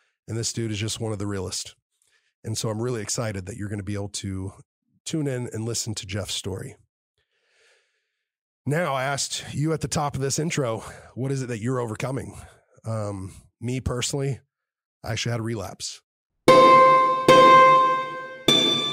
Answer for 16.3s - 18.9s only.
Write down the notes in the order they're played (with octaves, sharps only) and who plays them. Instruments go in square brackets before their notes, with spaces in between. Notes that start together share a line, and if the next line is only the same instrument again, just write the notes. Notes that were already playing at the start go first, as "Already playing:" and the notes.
[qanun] C5
C5
D6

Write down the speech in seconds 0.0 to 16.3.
And this dude is just one of the realest. And so I'm really excited that you're going to be able to tune in and listen to Jeff's story. Now, I asked you at the top of this intro, what is it that you're overcoming? Um, me personally, I actually had a relapse